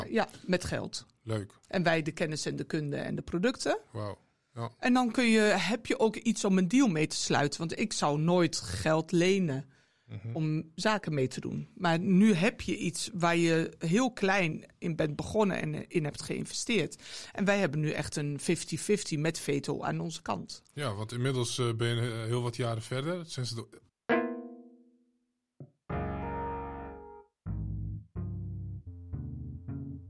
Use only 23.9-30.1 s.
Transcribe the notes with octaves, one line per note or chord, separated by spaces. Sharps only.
A#3 B3 E4 F4
F#1 C#2 G#4
A#4
A#1 E2 G#2 D#3
C2 G2 F3
F2
D2 B2 D3
E1 A#2 C#3